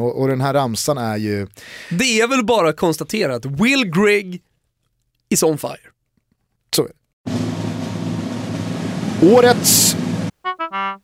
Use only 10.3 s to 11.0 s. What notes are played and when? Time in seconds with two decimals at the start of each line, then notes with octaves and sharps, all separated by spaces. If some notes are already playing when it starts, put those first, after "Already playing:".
10.45 F#4
10.60 E4
10.73 G3